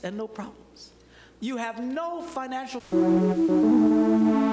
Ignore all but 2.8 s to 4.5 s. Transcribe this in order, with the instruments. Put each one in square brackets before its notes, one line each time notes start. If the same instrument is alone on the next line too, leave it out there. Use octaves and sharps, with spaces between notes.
[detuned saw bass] F#3 [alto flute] E4
[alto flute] E4
G#4
E4
[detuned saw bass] F#3 [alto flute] D#4
[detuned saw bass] A3
B3
A3
A3
[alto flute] E4
D#4
C#4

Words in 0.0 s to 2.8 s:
and no problems. You have no financial